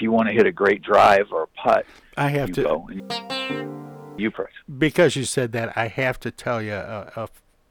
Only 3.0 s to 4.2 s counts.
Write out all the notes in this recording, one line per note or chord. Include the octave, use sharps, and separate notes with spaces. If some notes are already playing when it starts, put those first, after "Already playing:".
Already playing: G3 C4 A#4
A#3
C4
D3 A#3 G4 A#4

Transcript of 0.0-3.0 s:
you want to hit a great drive or a putt, I have you to go and